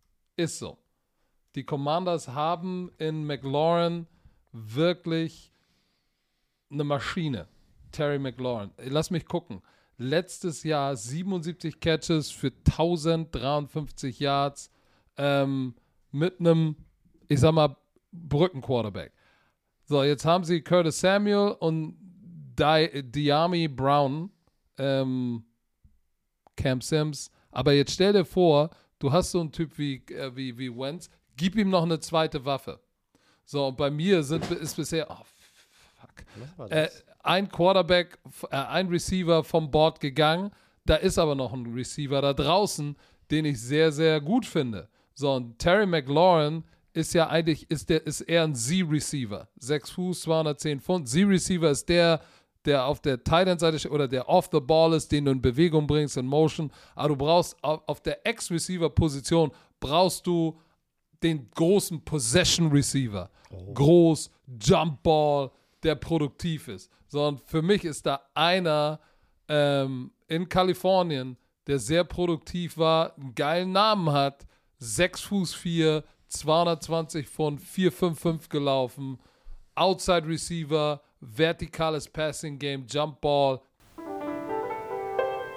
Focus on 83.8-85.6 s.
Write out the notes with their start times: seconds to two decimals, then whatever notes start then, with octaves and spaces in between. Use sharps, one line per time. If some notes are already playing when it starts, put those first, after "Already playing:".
83.98 E4
84.06 D4 G4
84.21 D4
84.27 E4
84.49 G4 A4
84.63 B4
84.70 A4
84.90 G4 B4
85.19 C5